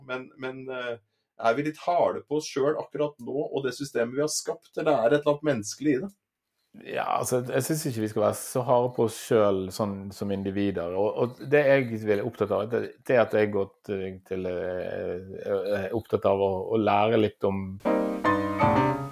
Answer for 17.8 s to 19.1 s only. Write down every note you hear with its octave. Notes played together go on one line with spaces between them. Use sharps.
G3 A#3 C4 D#4
G2 D#4 B4 D#5 C6 A6
E1 A2 D5 A5 D#6 C#7
C3 D4
C#3